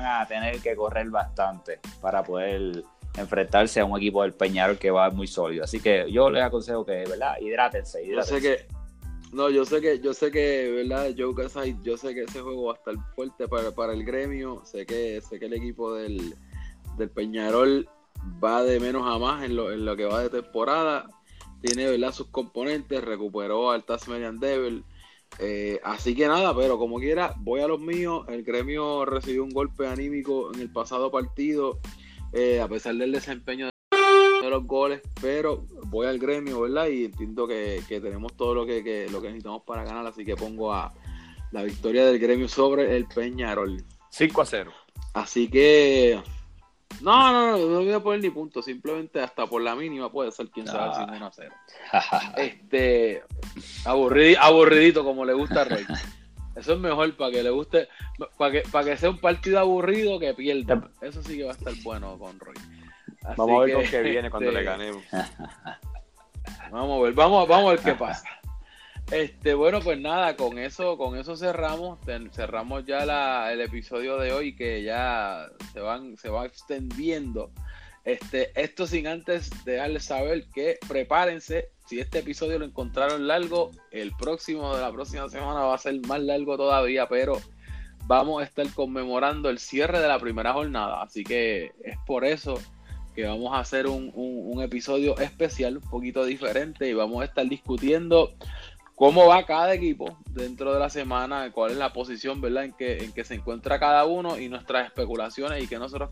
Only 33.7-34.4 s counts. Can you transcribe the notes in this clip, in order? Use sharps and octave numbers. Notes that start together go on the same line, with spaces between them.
G4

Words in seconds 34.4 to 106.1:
de los goles, pero voy al gremio, ¿verdad? Y entiendo que, tenemos todo lo que, lo que necesitamos para ganar, así que pongo a la victoria del gremio sobre el Peñarol. 5 a 0. Así que no, no, no, no voy a poner ni punto, simplemente hasta por la mínima puede ser quien sabe si 1 a 0. Este, aburridito como le gusta a Rey. Eso es mejor para que le guste, para que, para que sea un partido aburrido que pierda. Eso sí que va a estar bueno con Roy. vamos a ver con qué viene cuando le este, ganemos. Vamos a ver, vamos, vamos a ver qué pasa. Este, bueno, pues nada, con eso, con eso cerramos, cerramos ya el episodio de hoy que ya se se va extendiendo. Este, esto sin antes dejarles saber que prepárense, si este episodio lo encontraron largo, el próximo de la próxima semana va a ser más largo todavía, pero vamos a estar conmemorando el cierre de la primera jornada, así que es por eso que vamos a hacer un, un episodio especial, un poquito diferente y vamos a estar discutiendo cómo va cada equipo dentro de la semana, cuál es la posición, ¿verdad? En que, en que se encuentra cada uno y nuestras especulaciones y qué nosotros